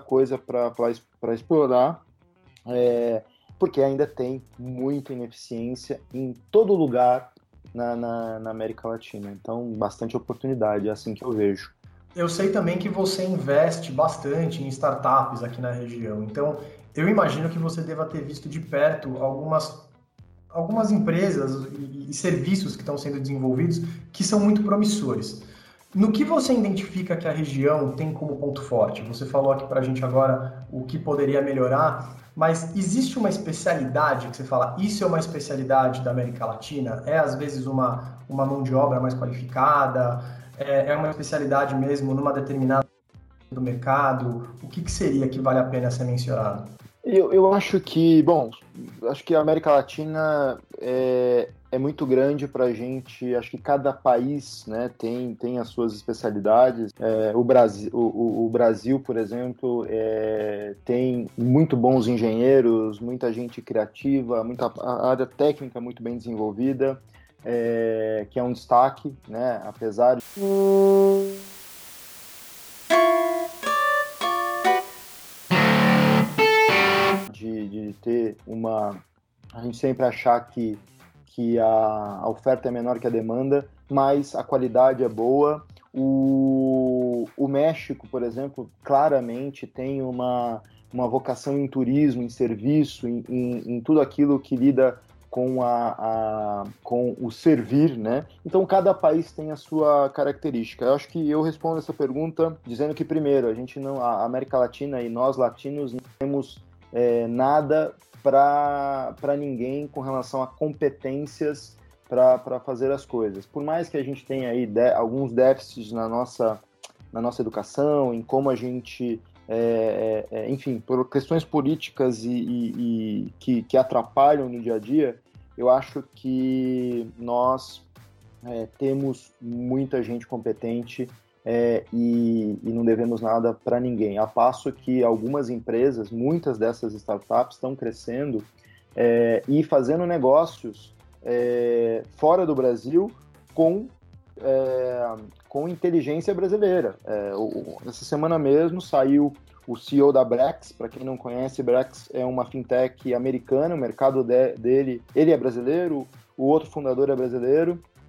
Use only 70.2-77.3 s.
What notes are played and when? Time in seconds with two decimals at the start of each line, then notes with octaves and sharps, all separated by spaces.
70.38 G3
72.90 E4 F4 C#6
73.63 C#5 D5
74.21 F4 D5 C#6
74.64 F#4 G4 B4
75.52 D2 F#3
76.39 A4
76.69 G3 F#4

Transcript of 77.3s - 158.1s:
de, de ter uma. A gente sempre achar que, que a, a oferta é menor que a demanda mas a qualidade é boa. O, o México, por exemplo, claramente tem uma, uma vocação em turismo, em serviço, em, em, em tudo aquilo que lida com, a, a, com o servir, né? Então cada país tem a sua característica. Eu acho que eu respondo essa pergunta dizendo que primeiro a gente não, a América Latina e nós latinos não temos é, nada para ninguém com relação a competências para fazer as coisas. Por mais que a gente tenha aí de, alguns déficits na nossa, na nossa educação, em como a gente, é, é, é enfim, por questões políticas e, e, e que, que, atrapalham no dia a dia, eu acho que nós é, temos muita gente competente é, e, e, não devemos nada para ninguém. A passo que algumas empresas, muitas dessas startups, estão crescendo é, e fazendo negócios é, fora do Brasil com, é, com inteligência brasileira. É, o, essa semana mesmo saiu o CEO da Brex, para quem não conhece, Brex é uma fintech americana, o mercado de, dele, ele é brasileiro, o outro fundador é brasileiro,